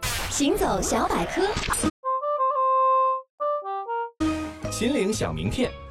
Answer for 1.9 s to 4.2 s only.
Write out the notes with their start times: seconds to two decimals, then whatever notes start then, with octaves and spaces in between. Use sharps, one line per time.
2.04 C5
2.22 D5
2.38 C5
2.50 D5
2.55 C5
3.41 D5
3.64 G4
3.87 A#4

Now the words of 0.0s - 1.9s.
行走小百科，